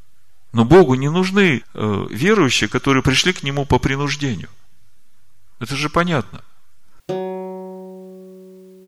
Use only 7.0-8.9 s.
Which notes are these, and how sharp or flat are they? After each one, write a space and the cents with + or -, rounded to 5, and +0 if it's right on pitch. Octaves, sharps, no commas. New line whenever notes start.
F#3 +20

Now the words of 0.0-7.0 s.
Но Богу не нужны э, верующие, которые пришли к Нему по принуждению. Это же понятно.